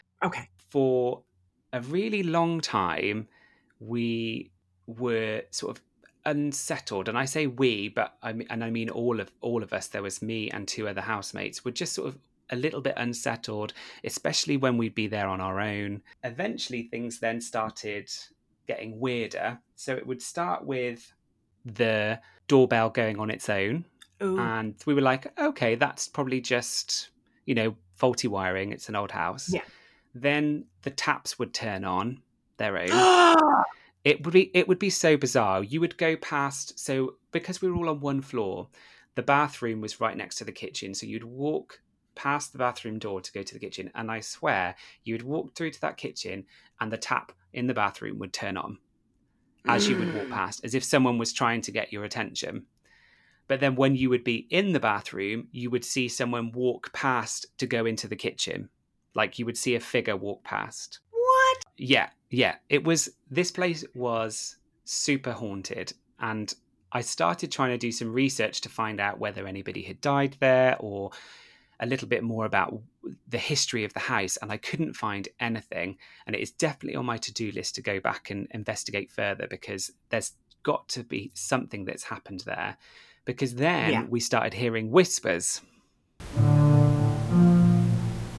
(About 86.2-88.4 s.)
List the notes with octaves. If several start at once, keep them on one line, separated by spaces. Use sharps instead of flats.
A2 D3
A#2
A2
A#2 F3
A#2
A2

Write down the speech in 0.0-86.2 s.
Okay, for a really long time we were sort of unsettled and i say we but i mean and i mean all of all of us there was me and two other housemates were just sort of a little bit unsettled especially when we'd be there on our own. Eventually things then started getting weirder. So it would start with the doorbell going on its own Ooh. and we were like okay that's probably just you know faulty wiring. It's an old house. Yeah. then the taps would turn on their own. It would be it would be so bizarre. You would go past so because we were all on one floor the bathroom was right next to the kitchen. So you'd walk past the bathroom door to go to the kitchen. And i swear you would walk through to that kitchen and the tap in the bathroom would turn on as you would walk Mm. past as if someone was trying to get your attention but then when you would be in the bathroom you would see someone walk past to go into the kitchen like you would see a figure walk past what? yeah, yeah. It was this place was super haunted and I started trying to do some research to find out whether anybody had died there or a little bit more about the history of the house and I couldn't find anything and it is definitely on my to-do list to go back and investigate further because there's got to be something that's happened there because then Yeah. we started hearing whispers